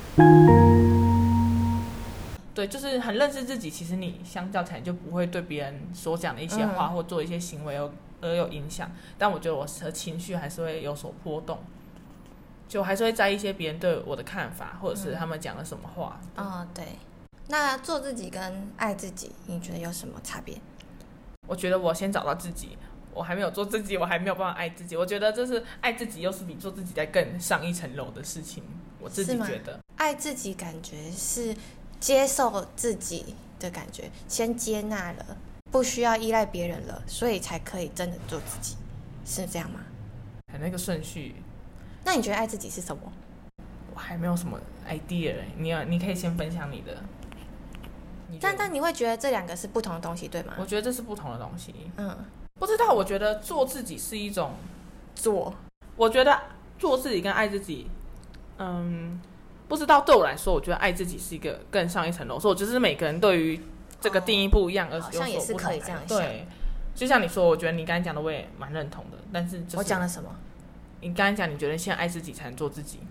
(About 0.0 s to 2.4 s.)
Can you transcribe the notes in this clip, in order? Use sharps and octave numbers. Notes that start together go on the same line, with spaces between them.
D#3 F4 G#5 G#6
F#2 A#3 A#5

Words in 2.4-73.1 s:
对，就是很认识自己。其实你相较起来就不会对别人所讲的一些话或做一些行为而而有影响。但我觉得我的情绪还是会有所波动，就还是会在意一些别人对我的看法，或者是他们讲了什么话。哦，对。那做自己跟爱自己，你觉得有什么差别？我觉得我先找到自己。我还没有做自己，我还没有办法爱自己。我觉得这是爱自己，又是比做自己在更上一层楼的事情。我自己觉得，爱自己感觉是接受自己的感觉，先接纳了，不需要依赖别人了，所以才可以真的做自己，是这样吗？那个顺序。那你觉得爱自己是什么？我还没有什么 idea，你要你可以先分享你的。但但你会觉得这两个是不同的东西，对吗？我觉得这是不同的东西。嗯。不知道，我觉得做自己是一种做。我觉得做自己跟爱自己，嗯，不知道对我来说，我觉得爱自己是一个更上一层楼。所以，我就是每个人对于这个定义不一样，而好像也是可以这样想。对，就像你说，我觉得你刚才讲的我也蛮认同的。但是，我讲了什么？你刚才讲，你觉得先爱自己才能做自己。